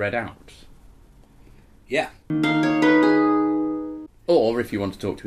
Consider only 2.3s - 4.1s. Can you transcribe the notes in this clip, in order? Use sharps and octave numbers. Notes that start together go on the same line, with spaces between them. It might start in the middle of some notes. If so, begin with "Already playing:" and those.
Already playing: D#3 A#3
D#4 F5
C#5
D#4 B4
G#4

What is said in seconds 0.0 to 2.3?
read out. Yeah.